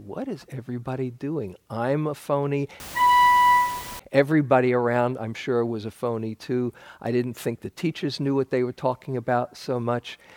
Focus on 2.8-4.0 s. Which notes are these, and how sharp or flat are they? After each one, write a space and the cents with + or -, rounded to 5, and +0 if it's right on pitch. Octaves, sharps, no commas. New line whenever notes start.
B5 -5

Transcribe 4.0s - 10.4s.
Everybody around, I'm sure, was a phony too. I didn't think the teachers knew what they were talking about so much.